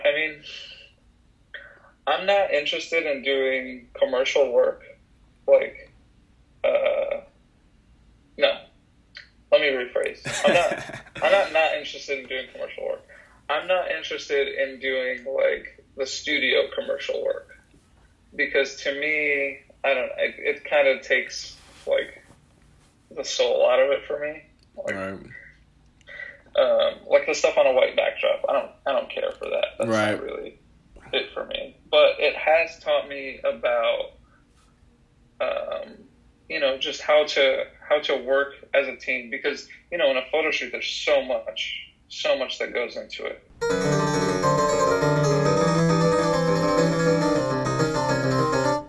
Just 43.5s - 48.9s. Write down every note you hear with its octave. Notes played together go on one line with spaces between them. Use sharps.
A#4
F#2 B4
D3 F#4
G4
D3
G4
F#2 F#4
G4
F#2 F#4
D3 C5
D3 C5
F#2 C#5
C5
F#2 A#4
D3 A#4
D3
G#4
F#2
G2 D#4
D#4
E3
D#4
E3 E4
G2 D#4
G2 D4
D#4
E3 D4
E3 C4
G2
C4
G2
C4
E3 C#4
E3
C#4
G2
D#3 D4
C3
C2
C2 D#4
D#3 C#4
C3 D4
C2 C#4
C2
C4
D#3
C3 C#4
D4